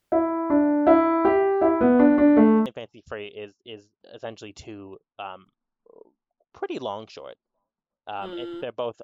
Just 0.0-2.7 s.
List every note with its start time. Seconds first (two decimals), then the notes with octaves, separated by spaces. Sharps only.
0.12 E4
0.50 D4
0.87 E4
1.25 G4
1.61 E4
1.81 B3
1.99 D4
2.18 D4
2.37 A3